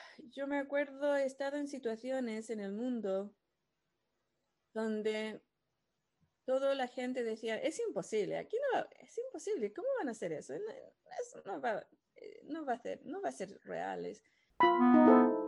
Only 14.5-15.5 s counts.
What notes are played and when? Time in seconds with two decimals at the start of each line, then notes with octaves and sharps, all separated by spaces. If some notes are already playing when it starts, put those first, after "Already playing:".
14.60 F4 B5
14.77 B3
14.94 D#4
15.06 E4 A4 C5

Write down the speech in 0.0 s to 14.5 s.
yo me acuerdo, he estado en situaciones en el mundo donde toda la gente decía, es imposible, aquí no, es imposible, ¿cómo van a hacer eso? eso no va, eh, no va a ser, no va a ser reales,